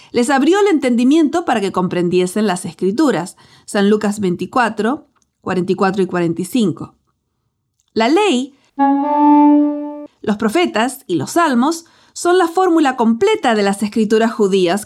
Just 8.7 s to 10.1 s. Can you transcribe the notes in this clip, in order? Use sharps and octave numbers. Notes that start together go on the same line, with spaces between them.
C#4
D4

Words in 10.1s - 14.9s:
los profetas y los salmos son la fórmula completa de las escrituras judías